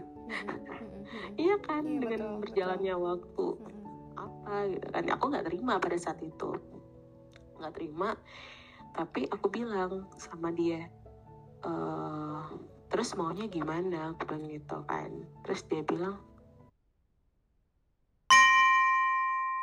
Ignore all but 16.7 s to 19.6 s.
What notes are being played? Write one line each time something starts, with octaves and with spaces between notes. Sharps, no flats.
C6 A#6 D7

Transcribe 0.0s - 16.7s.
Mm. Mm. Mm. iya kan? Iya, dengan betul, berjalannya waktu. Mm. apa gitu kan? Aku nggak terima pada saat itu. Nggak terima. Tapi aku bilang sama dia eh terus maunya gimana? Aku bilang gitu kan. Terus dia bilang